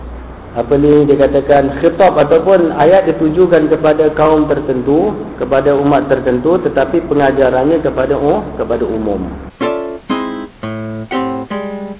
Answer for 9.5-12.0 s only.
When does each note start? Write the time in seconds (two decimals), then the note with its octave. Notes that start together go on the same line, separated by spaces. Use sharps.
9.61 C#4 F4 A4 C5 D5 E5
10.10 G#3 C4 D#4 E4
10.63 A2
11.11 A2 C4 C#4 G4 F#5
11.50 G3 G#3